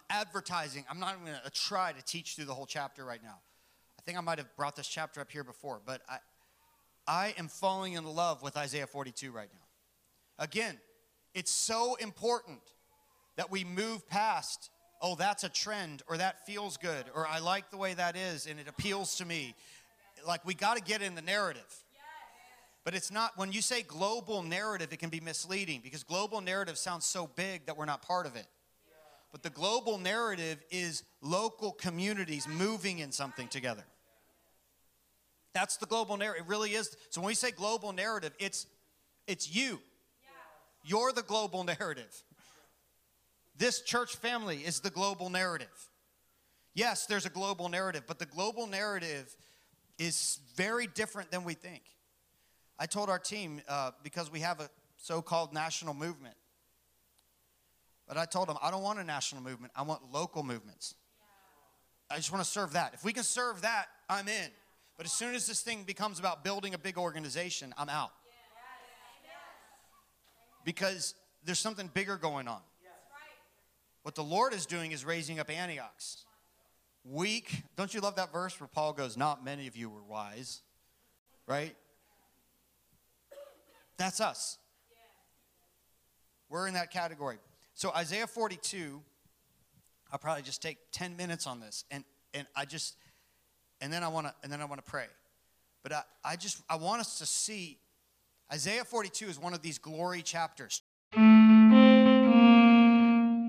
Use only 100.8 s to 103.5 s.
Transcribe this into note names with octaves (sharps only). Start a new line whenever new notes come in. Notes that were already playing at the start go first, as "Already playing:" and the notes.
A3
C4
A#3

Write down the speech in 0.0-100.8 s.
advertising, I'm not even going to try to teach through the whole chapter right now. I think I might have brought this chapter up here before, but I, I am falling in love with Isaiah 42 right now. Again, it's so important that we move past, oh, that's a trend, or that feels good, or I like the way that is, and it appeals to me. Like, we got to get in the narrative. But it's not, when you say global narrative, it can be misleading because global narrative sounds so big that we're not part of it. But the global narrative is local communities moving in something together. That's the global narrative. It really is. So when we say global narrative, it's it's you. You're the global narrative. This church family is the global narrative. Yes, there's a global narrative, but the global narrative is very different than we think. I told our team, uh, because we have a so called national movement, but I told them, I don't want a national movement, I want local movements. I just want to serve that. If we can serve that, I'm in. But as soon as this thing becomes about building a big organization, I'm out. Because there's something bigger going on. What the Lord is doing is raising up Antiochs. Weak. Don't you love that verse where Paul goes, Not many of you were wise? Right? That's us. We're in that category. So Isaiah 42, I'll probably just take 10 minutes on this. And, and I just, and then I want to, and then I want to pray. But I, I just, I want us to see Isaiah 42 is one of these glory chapters.